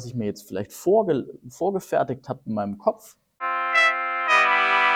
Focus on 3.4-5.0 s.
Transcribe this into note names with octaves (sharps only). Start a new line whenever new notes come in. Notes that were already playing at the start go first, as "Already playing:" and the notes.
Already playing: C4 F4
E5
G3 B3 E4 G4 D#5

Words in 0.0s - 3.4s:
ich mir jetzt vielleicht vorge vorgefertigt habe in meinem Kopf,